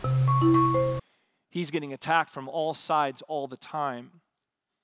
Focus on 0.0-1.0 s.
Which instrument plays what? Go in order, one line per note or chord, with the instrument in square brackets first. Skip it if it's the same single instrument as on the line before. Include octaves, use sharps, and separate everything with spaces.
[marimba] C3
C#6
E4
C#6
C5